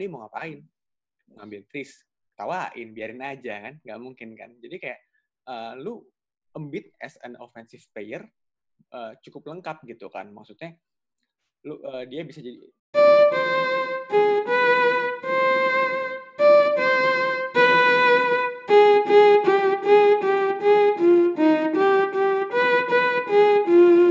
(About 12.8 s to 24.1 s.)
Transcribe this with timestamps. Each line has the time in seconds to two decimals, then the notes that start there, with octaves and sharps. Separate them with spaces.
12.95 D5
13.34 C5
14.11 G#4
14.48 B4
15.26 C5
16.40 D5
16.79 C5
17.56 B4
18.69 G#4
19.08 G#4
19.46 G4
19.85 G#4
20.23 G4
20.62 G#4
20.99 F4
21.38 D#4
21.76 G4
22.15 G4
22.53 B4
22.91 B4
23.29 G#4
23.68 F4